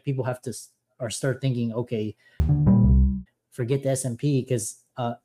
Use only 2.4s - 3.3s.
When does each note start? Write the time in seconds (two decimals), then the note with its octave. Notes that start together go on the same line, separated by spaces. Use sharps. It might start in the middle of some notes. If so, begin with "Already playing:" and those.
Already playing: D#2
2.49 D3
2.66 A#2 G3
2.84 C2